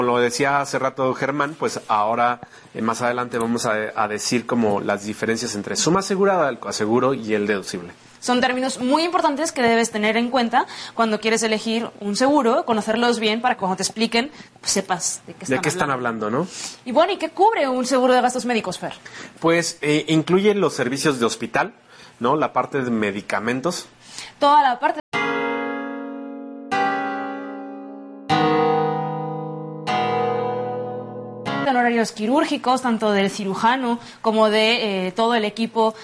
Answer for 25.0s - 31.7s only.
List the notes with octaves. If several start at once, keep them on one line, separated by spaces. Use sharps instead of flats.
A#3 C#4 G#4 B4
G#3 C#4 G4 B4
D#3 G#3 B3
A#2 G#3 B3
C#3 G#3 C#4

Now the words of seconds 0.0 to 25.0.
lo decía hace rato Germán, pues ahora eh, más adelante vamos a, a decir como las diferencias entre suma asegurada, el coaseguro y el deducible. Son términos muy importantes que debes tener en cuenta cuando quieres elegir un seguro, conocerlos bien para que cuando te expliquen pues, sepas de qué están, ¿De qué están hablando, no? Y bueno, ¿y qué cubre un seguro de gastos médicos, Fer? Pues eh, incluye los servicios de hospital, ¿no? La parte de medicamentos, toda la parte